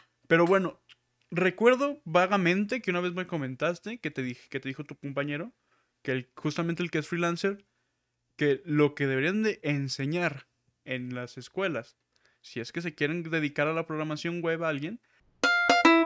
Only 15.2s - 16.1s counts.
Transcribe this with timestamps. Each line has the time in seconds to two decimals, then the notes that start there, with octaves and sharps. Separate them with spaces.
15.43 F5
15.69 F5
15.85 E4